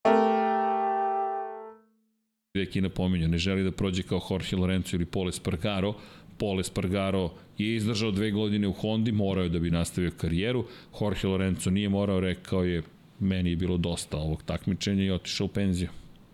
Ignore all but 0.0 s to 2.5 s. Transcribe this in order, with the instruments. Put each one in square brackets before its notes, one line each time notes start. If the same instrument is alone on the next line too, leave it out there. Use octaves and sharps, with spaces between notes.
[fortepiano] A3 A#4 [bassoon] G4